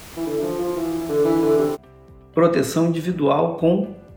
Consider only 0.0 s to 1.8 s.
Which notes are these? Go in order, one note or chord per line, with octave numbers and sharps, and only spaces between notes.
E3
D3
F3
F3
E3
D3
E3
D3
C3